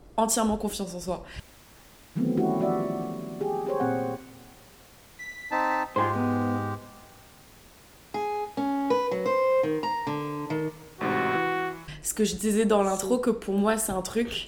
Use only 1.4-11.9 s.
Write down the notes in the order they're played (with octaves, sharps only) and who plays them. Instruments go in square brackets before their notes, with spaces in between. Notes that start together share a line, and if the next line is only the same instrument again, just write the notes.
[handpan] D#3 E3 F#3 A3 B3 C4
G3 A3 C#4 E4 F#4 G4
F3 F#4 D5 E5
G4 G#4
G4 G#4 C5 C#5
A#2 C4 F#5
[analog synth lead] B6
[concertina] C4 D#4 A5
[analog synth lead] G#2 [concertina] G#3 G4 [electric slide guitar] F4 G#4 C5
[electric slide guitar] B3
[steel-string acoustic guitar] G#4
C#4
B4
F#3
C5
D#3
A#5
D3
D#3
[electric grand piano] A1 G#2 C3 [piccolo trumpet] F#4
[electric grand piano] E3